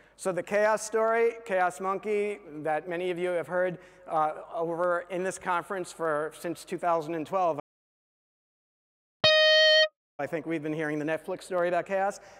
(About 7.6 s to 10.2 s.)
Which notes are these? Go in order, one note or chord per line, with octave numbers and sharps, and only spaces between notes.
D#5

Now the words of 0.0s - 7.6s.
So the chaos story, Chaos Monkey, that many of you have heard uh, over in this conference for since 2012.